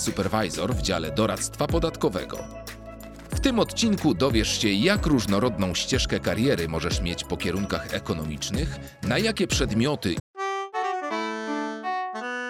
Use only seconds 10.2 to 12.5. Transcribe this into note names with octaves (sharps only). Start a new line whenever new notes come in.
G4
F#4 A4
G4
F#4
D4
A3 E4
D4
F#4
A3
B3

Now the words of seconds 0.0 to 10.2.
Supervisor w dziale doradztwa podatkowego. W tym odcinku dowiesz się, jak różnorodną ścieżkę kariery możesz mieć po kierunkach ekonomicznych, na jakie przedmioty